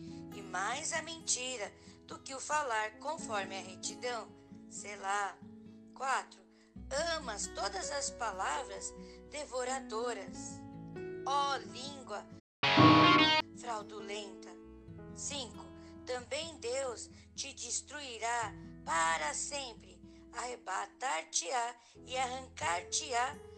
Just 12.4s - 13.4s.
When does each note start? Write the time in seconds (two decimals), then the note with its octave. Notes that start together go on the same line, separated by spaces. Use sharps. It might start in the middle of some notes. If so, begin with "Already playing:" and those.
12.64 F#2 C#3
12.77 G2 B2 D#3 C#6
13.04 F3
13.19 D#4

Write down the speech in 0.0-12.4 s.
e mais a mentira do que o falar conforme a retidão. Selá. 4. Amas todas as palavras devoradoras. Ó língua